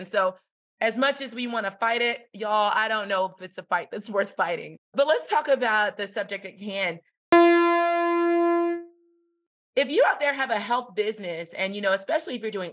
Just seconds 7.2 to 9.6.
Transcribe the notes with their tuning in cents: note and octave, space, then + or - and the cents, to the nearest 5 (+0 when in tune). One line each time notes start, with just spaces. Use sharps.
F4 -40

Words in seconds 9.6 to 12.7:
If you out there have a health business, and you know, especially if you're doing